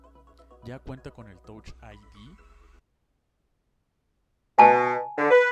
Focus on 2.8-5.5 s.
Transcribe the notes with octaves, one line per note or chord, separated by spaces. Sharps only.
B2 G#5 A5
D3
B4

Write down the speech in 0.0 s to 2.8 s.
Ya cuenta con el Touch ID.